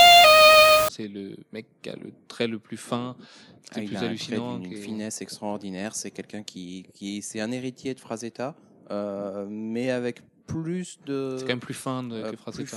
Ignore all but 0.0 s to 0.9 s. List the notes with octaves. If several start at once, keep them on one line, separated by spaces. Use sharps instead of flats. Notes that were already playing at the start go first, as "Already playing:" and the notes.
Already playing: F5
D#5